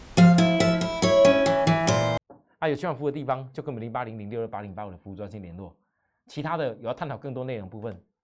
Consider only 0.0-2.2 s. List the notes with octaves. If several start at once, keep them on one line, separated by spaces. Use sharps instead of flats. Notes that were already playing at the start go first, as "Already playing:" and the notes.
F3 F5
E4
F3 E5
E4
E4 C#5
C#4
E3
E3
A#2 C5